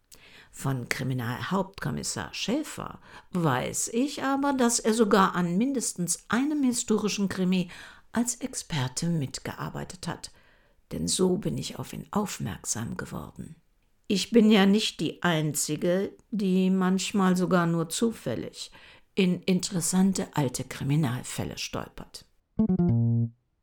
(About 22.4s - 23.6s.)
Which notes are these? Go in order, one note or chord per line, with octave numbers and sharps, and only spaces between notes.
A3
F#3
F3
A#2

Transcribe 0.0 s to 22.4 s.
Von Kriminalhauptkommissar Schäfer weiß ich aber, dass er sogar an mindestens einem historischen Krimi als Experte mitgearbeitet hat. Denn so bin ich auf ihn aufmerksam geworden. Ich bin ja nicht die Einzige, die manchmal sogar nur zufällig in interessante alte Kriminalfälle stolpert.